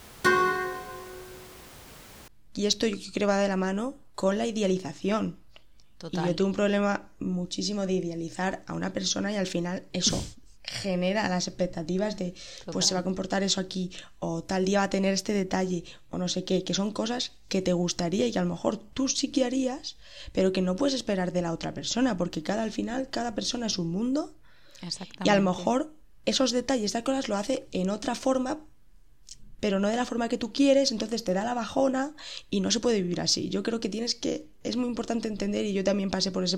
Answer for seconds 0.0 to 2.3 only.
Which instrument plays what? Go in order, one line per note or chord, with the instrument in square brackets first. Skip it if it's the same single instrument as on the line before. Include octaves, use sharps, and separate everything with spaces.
[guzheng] F#4 C5